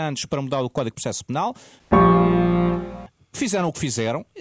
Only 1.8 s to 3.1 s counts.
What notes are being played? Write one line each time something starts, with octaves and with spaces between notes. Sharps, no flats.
A#1 F3 G3 C#6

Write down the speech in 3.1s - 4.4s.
fizeram o que fizeram,